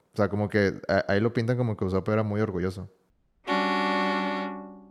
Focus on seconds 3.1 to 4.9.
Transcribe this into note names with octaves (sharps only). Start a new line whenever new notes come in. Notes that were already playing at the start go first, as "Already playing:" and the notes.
G3 C#4 D4 F#4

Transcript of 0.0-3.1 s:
O sea, como que a- ahí lo pintan como que Usopp era muy orgulloso.